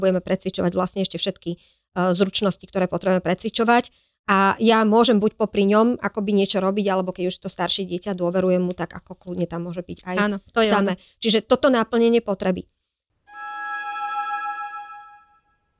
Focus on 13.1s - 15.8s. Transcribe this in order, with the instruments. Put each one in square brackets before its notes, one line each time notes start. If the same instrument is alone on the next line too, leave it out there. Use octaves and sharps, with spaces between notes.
[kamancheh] G#5 E6